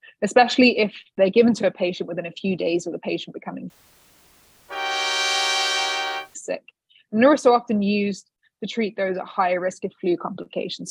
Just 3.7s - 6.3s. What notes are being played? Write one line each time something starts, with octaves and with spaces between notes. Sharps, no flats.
D#4 F#4 G4 A#4 C#5 G5